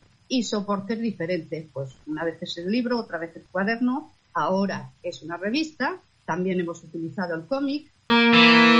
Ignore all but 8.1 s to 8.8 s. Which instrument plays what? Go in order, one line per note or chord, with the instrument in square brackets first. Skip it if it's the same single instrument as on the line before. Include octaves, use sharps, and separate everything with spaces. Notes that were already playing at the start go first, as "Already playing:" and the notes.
Already playing: [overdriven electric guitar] A#3
[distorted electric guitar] E3